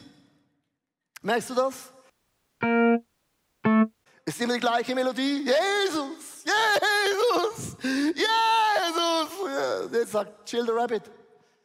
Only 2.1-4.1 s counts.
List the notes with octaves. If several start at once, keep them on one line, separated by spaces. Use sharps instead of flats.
A#3 A#4
A3 A4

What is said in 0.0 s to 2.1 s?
Merkst du das?